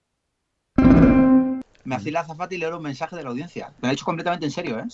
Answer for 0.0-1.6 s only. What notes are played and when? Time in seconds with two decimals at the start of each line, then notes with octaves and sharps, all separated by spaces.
0.78 C4
0.84 E3
0.90 D4
0.96 A#3
1.02 C4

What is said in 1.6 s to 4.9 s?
me hacéis la azafata y leo un mensaje de la audiencia. Me lo ha dicho completamente en serio, ¿eh?